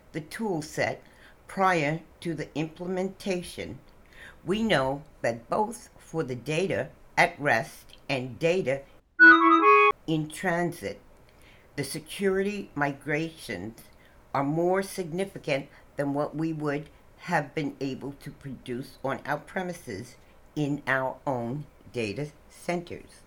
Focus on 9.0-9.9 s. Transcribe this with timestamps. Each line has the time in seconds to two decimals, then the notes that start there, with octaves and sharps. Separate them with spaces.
9.19 E4 F#6
9.29 D#6
9.39 E4 C#6
9.49 D#6
9.60 G#4 C#6